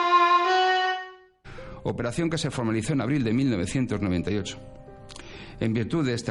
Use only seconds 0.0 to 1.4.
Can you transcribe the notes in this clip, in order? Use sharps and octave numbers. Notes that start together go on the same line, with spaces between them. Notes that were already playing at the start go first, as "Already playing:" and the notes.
Already playing: F4
F#4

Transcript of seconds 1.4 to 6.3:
operación que se formalizó en abril de 1998. En virtud de este